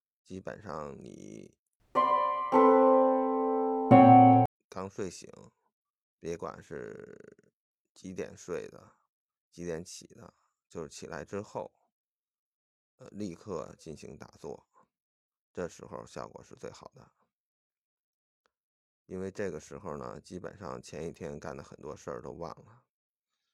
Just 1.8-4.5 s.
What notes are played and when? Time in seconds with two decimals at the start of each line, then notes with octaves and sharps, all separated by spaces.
1.95 D5 B5 C6
2.52 C4 A4 B4
3.91 A#2 C4 C#5 F#5 G5